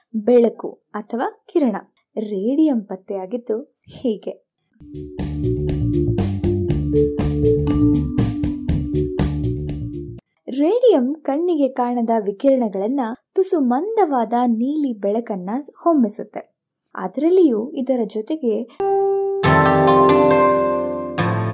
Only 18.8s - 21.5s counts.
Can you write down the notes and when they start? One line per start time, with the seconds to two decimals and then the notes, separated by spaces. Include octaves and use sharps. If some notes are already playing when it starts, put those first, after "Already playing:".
Already playing: G4
19.43 F2 C3 D#3 G3 A4
19.65 G4
19.87 F4
20.09 D4
20.30 C5
21.18 A2 F3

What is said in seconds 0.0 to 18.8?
ಬೆಳಕು ಅಥವಾ ಕಿರಣ. ರೇಡಿಯಂ ಪತ್ತೆಯಾಗಿದ್ದು ಹೀಗೆ. ರೇಡಿಯಂ ಕಣ್ಣಿಗೆ ಕಾಣದ ವಿಕಿರಣಗಳನ್ನ ತುಸು ಮಂದವಾದ ನೀಲಿ ಬೆಳಕನ್ನ ಹೊಮ್ಮಿಸುತ್ತೆ. ಅದರಲ್ಲಿಯೂ ಇದರ ಜೊತೆಗೆ